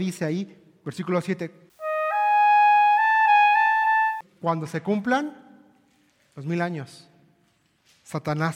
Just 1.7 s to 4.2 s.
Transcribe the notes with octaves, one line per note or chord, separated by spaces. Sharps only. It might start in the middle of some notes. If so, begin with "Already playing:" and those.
D#5
G#5
A5
G#5
A5
A5